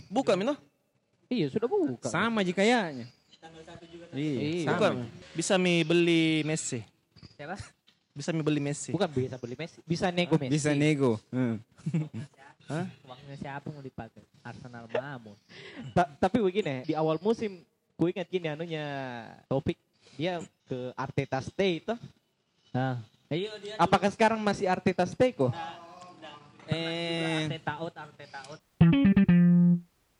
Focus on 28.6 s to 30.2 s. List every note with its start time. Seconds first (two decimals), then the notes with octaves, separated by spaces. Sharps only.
28.81 E3
28.93 C#4
29.05 G3
29.17 G3
29.29 F3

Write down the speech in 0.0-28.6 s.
Buka Mino? Iya, sudah buka. Sama aja kayaknya. Tanggal satu juga. Iya, Iya. sama. Buka. Bisa mi beli Messi. Siapa? Bisa mi beli Messi. Bukan bisa beli Messi. Bisa nego Messi. Bisa nego. Hmm. Hah? Uangnya siapa mau dipakai? Arsenal Mamu. Ta- tapi begini, di awal musim ku ingat gini anunya topik dia ke Arteta stay itu. Nah. Ayo dia Apakah sekarang masih Arteta stay kok? Eh Arteta out, Arteta out.